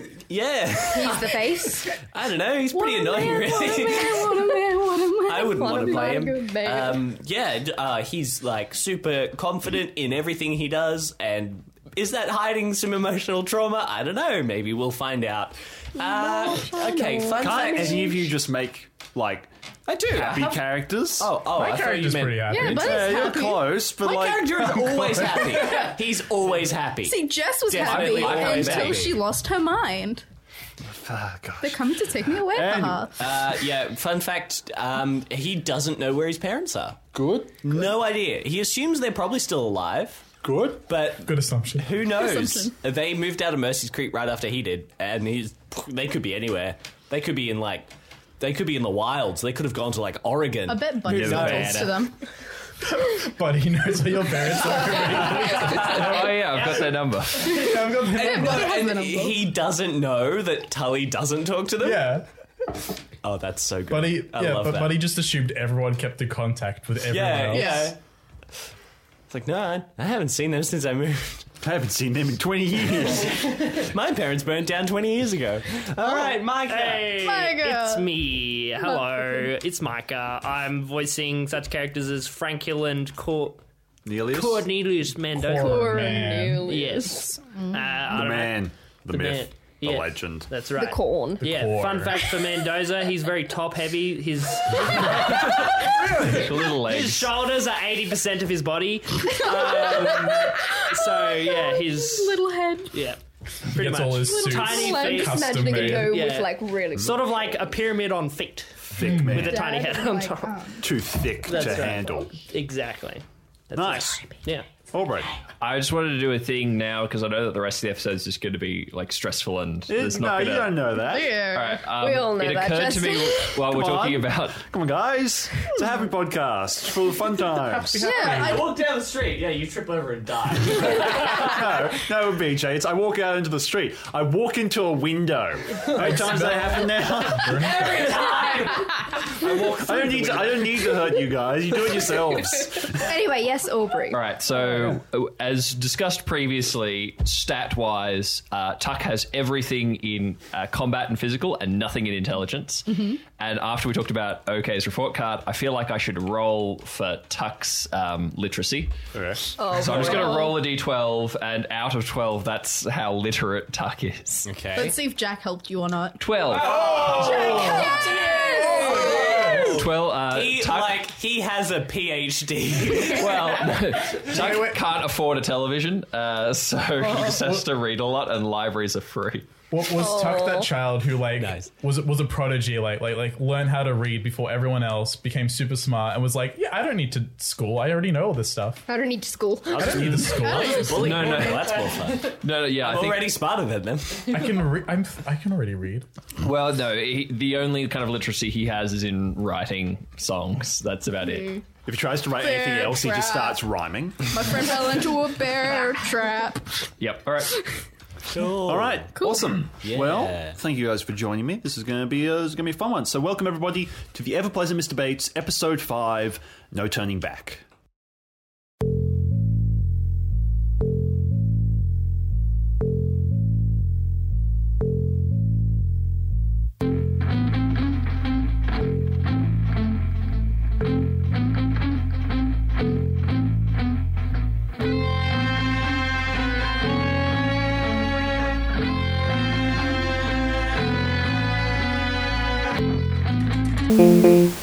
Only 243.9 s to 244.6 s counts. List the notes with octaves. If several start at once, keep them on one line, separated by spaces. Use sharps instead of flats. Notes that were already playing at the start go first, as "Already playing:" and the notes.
Already playing: A3
F3
F3